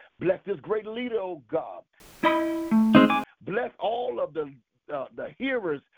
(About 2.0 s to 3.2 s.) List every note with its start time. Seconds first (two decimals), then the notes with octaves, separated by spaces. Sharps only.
2.24 E4 D#5 B5
2.71 A3
2.95 G#3 C4 D#4
3.10 G#5 D6